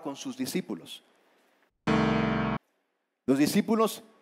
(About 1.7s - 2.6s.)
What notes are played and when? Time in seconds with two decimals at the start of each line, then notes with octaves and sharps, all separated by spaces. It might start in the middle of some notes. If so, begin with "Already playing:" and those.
1.87 C2 D#3 A3